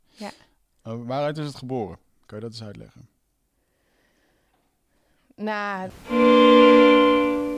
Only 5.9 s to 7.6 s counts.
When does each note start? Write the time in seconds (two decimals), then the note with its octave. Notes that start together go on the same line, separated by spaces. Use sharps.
6.09 A#3 D4 B4 C6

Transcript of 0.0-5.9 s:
Ja. Oh, waaruit is het geboren? Kan je dat eens uitleggen? Nou,